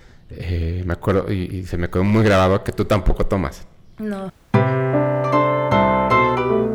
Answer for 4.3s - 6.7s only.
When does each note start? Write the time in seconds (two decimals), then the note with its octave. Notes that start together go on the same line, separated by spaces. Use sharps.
4.54 C3 G4 B4
4.93 D4
5.24 D5
5.32 D4 A4 C5
5.71 C2 A4 C5
6.10 B2 A4 C5
6.37 G4 B4
6.50 A3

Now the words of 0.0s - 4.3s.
Eh, me acuerdo, y, y se me quedó muy grabado que tú tampoco tomas, No.